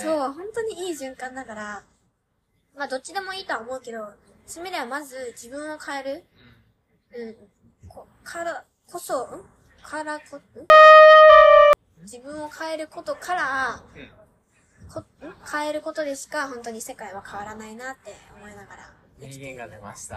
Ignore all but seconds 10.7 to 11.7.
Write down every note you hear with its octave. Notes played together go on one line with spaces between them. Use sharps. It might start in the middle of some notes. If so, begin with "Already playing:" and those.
Already playing: D#5
D5